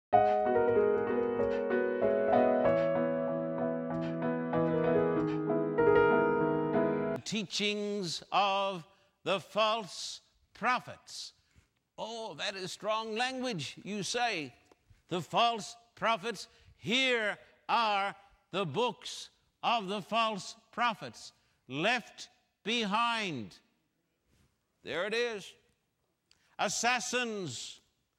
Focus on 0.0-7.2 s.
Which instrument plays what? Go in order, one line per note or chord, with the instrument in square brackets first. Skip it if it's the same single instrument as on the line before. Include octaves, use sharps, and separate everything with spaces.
[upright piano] G#3 [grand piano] D#5 F#5
[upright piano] B3 F#4
[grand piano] A#4
A#4
[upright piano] G#3 [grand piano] G#4
[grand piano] G#4
[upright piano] B3 F#4 [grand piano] G#4
[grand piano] A#4
B4
[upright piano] G#3 [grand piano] A#4 C#5
[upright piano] B3 F#4
[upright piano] G#3 [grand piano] C#5 E5
[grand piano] E5
[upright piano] B3 F#4 [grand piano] D#5 F#5
[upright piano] E3 [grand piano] C#5 E5
[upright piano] B3 E4
E3
B3 E4
E3
B3 E4
[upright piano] E3 [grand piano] B4 D#5
[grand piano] B4
A#4
[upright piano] B3 E4
[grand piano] G#4
[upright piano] D#3
G#3 B3 E4
[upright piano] D#3 [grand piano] A#4
[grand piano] G#4
A#4
[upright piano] G#3 B3 E4
D#3
G#3 B3 E4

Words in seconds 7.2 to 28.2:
teachings of the false prophets. Oh, that is strong language, you say. The false prophets. Here are the books of the false prophets left behind. There it is. Assassins,